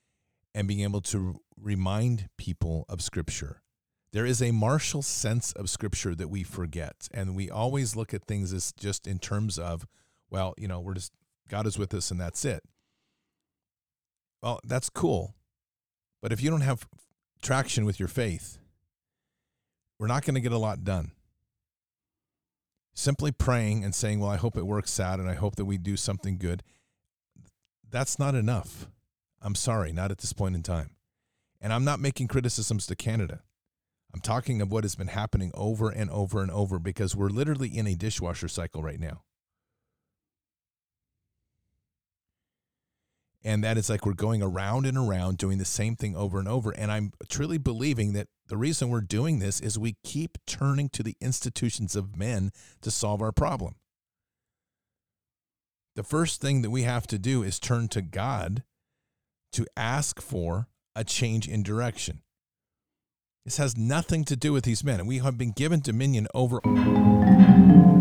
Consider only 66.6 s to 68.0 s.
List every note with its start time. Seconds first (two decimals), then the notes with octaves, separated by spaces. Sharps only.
66.64 G#2 B3
66.86 G#2
66.96 G#3
67.06 G#2
67.22 F#3
67.27 F1 G3
67.49 F1 F#3
67.70 D3 F3